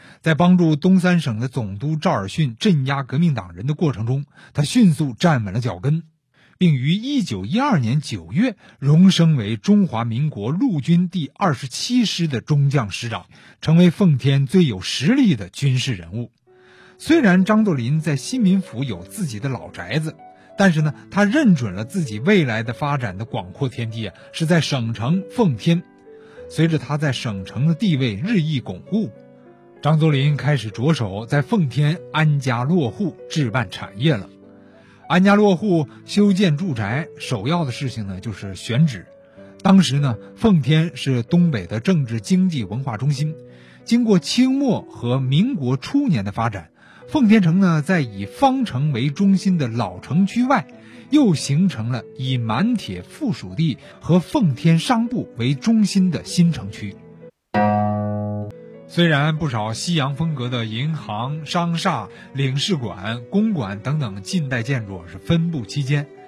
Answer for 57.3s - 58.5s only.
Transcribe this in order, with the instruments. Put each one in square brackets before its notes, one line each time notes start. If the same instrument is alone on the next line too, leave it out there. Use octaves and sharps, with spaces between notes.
[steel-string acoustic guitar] G#2